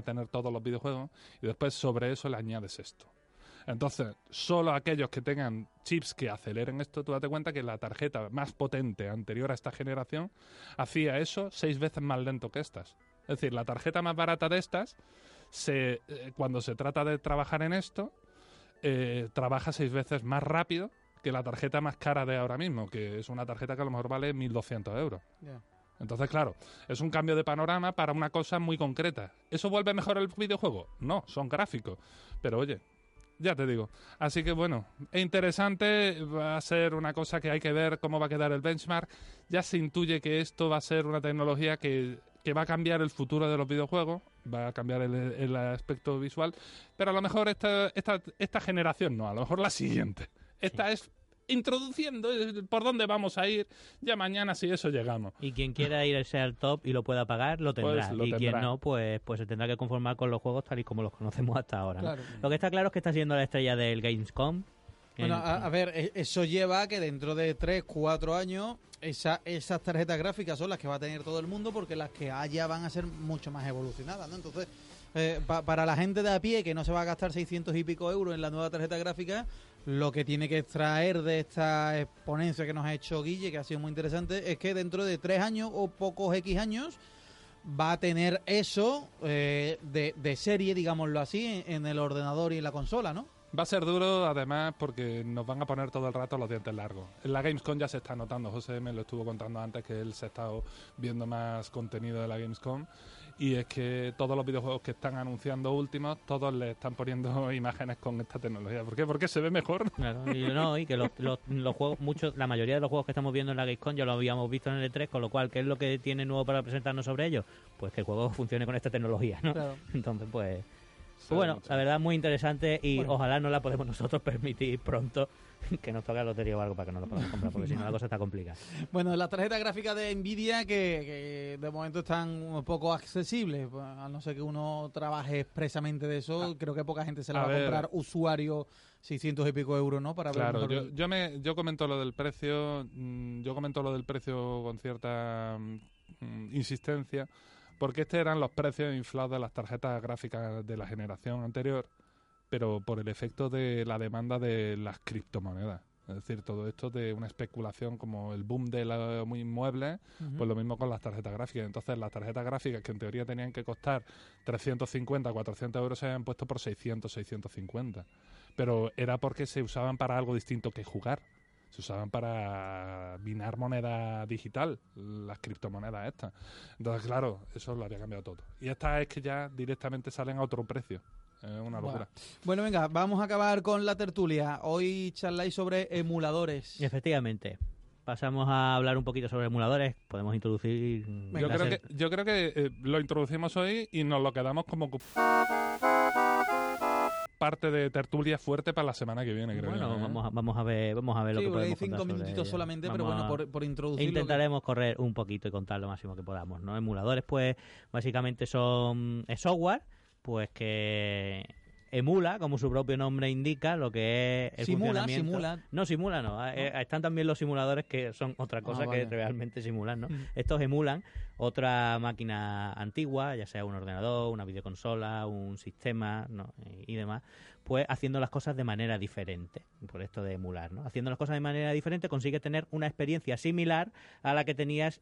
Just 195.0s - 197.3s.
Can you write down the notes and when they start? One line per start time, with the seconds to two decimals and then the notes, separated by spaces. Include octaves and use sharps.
195.16 A#3 D#4 F#4 F#5
195.49 A#3 D#4 G#4
195.82 C4 E4 G#4 F#5
196.15 B3 D#4 G4
196.39 F#5
196.48 C4 F4 G#4 F5
196.80 B3 D4 F4 G#4 E5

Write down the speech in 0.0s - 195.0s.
a tener todos los videojuegos, y después sobre eso le añades esto. Entonces, solo aquellos que tengan chips que aceleren esto, tú date cuenta que la tarjeta más potente anterior a esta generación hacía eso seis veces más lento que estas. Es decir, la tarjeta más barata de estas, se, eh, cuando se trata de trabajar en esto, eh, trabaja seis veces más rápido que la tarjeta más cara de ahora mismo, que es una tarjeta que a lo mejor vale 1.200 euros. Entonces, claro, es un cambio de panorama para una cosa muy concreta. ¿Eso vuelve mejor el videojuego? No, son gráficos. Pero oye, ya te digo. Así que bueno, es interesante, va a ser una cosa que hay que ver cómo va a quedar el benchmark. Ya se intuye que esto va a ser una tecnología que, que va a cambiar el futuro de los videojuegos, va a cambiar el, el aspecto visual, pero a lo mejor esta, esta, esta generación no, a lo mejor la siguiente. Esta es introduciendo por dónde vamos a ir, ya mañana si eso llegamos. Y quien quiera irse al top y lo pueda pagar, lo tendrá. Pues lo y quien tendrá. no, pues, pues se tendrá que conformar con los juegos tal y como los conocemos hasta ahora. Lo que está claro es que está siendo la estrella del Gamescom. Bueno, a, a ver, e- eso lleva a que dentro de 3, 4 años esa, esas tarjetas gráficas son las que va a tener todo el mundo porque las que haya van a ser mucho más evolucionadas, ¿no? Entonces, eh, pa- para la gente de a pie que no se va a gastar 600 y pico euros en la nueva tarjeta gráfica, lo que tiene que extraer de esta exponencia que nos ha hecho Guille, que ha sido muy interesante, es que dentro de 3 años o pocos X años va a tener eso eh, de, de serie, digámoslo así, en, en el ordenador y en la consola, ¿no? Va a ser duro, además, porque nos van a poner todo el rato los dientes largos. En la Gamescom ya se está notando, José me lo estuvo contando antes que él se ha estado viendo más contenido de la Gamescom, y es que todos los videojuegos que están anunciando últimos, todos le están poniendo imágenes con esta tecnología. ¿Por qué? Porque se ve mejor. Claro, y, no, y que los, los, los juegos, muchos, la mayoría de los juegos que estamos viendo en la Gamescom ya lo habíamos visto en el E3, con lo cual, ¿qué es lo que tiene nuevo para presentarnos sobre ello? Pues que el juego funcione con esta tecnología, ¿no? Claro. Entonces, pues, bueno, mucho. la verdad muy interesante y Bueno. ojalá no la podemos nosotros permitir pronto que nos toque la lotería o algo para que no lo podamos comprar, porque si no la cosa está complicada. Bueno, las tarjetas gráficas de Nvidia que, que de momento están un poco accesibles, a no ser que uno trabaje expresamente de eso, creo que poca gente se la a va a ver. comprar usuario 600 y pico euros, ¿no? Para ver Claro, mejor yo, yo, me, yo comento lo del precio, mm, yo comento lo del precio con cierta mm, insistencia, porque estos eran los precios inflados de las tarjetas gráficas de la generación anterior, pero por el efecto de la demanda de las criptomonedas. Es decir, todo esto de una especulación como el boom de los inmuebles, pues lo mismo con las tarjetas gráficas. Entonces, las tarjetas gráficas que en teoría tenían que costar 350, 400 euros se habían puesto por 600, 650. Pero era porque se usaban para algo distinto que jugar. Se usaban para minar moneda digital, las criptomonedas estas. Entonces, claro, eso lo había cambiado todo. Y estas es que ya directamente salen a otro precio. Es una locura. Bueno, venga, vamos a acabar con la tertulia. Hoy charláis sobre emuladores. Efectivamente. Pasamos a hablar un poquito sobre emuladores. Podemos introducir. Yo creo, que, yo creo que eh, lo introducimos hoy y nos lo quedamos como